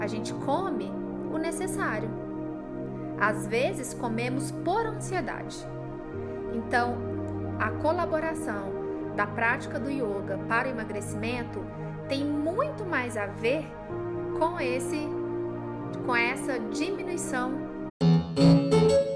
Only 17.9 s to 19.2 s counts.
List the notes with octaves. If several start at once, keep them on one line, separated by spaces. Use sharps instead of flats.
E2
C#3 E3
E2 A4
C#5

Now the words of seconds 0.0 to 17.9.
A gente come o necessário. Às vezes comemos por ansiedade. Então, a colaboração da prática do yoga para o emagrecimento tem muito mais a ver com esse com essa diminuição